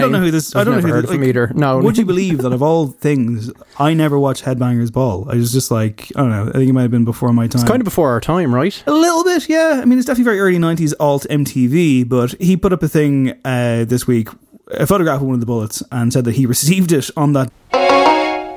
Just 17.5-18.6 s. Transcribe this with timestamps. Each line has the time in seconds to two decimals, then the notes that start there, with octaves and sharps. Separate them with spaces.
17.74 C4 F#4 C#5 F5 G#5
17.89 C#4
18.06 D#4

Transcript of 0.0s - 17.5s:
I don't know who this. I I've don't know who heard this, of like, either. No. Would you believe that of all things, I never watched Headbangers Ball? I was just like, I don't know. I think it might have been before my time. It's kind of before our time, right? A little bit, yeah. I mean, it's definitely very early 90s alt MTV, but he put up a thing uh, this week, a photograph of one of the bullets, and said that he received it on that